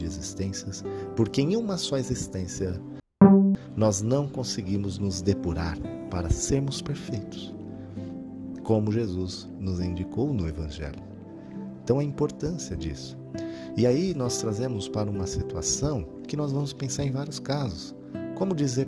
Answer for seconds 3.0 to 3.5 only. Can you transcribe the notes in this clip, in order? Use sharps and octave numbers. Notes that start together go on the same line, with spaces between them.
G3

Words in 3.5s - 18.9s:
nós não conseguimos nos depurar para sermos perfeitos, como Jesus nos indicou no Evangelho. Então a importância disso. E aí nós trazemos para uma situação que nós vamos pensar em vários casos. Como dizer